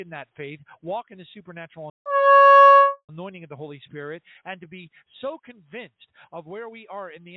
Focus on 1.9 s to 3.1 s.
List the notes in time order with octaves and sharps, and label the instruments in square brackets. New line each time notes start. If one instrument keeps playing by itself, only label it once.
[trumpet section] C#5